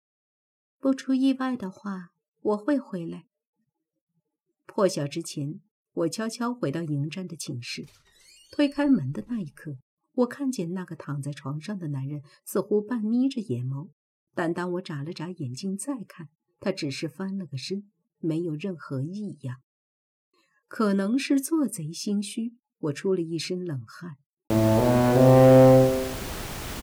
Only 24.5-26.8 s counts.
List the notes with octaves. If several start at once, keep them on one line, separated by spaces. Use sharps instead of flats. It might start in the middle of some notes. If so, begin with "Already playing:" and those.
Already playing: A2
B2
C3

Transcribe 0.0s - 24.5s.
不出意外的话，我会回来。破晓之前，我悄悄回到迎战的寝室。推开门的那一刻，我看见那个躺在床上的男人，似乎半眯着眼眸。但当我眨了眨眼睛再看，他只是翻了个身，没有任何异样。可能是做贼心虚，我出了一身冷汗，